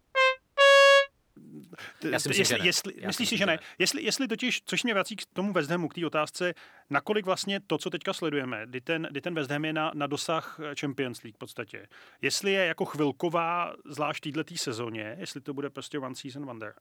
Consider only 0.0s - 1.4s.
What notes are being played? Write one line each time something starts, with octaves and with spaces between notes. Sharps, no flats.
C5
C#5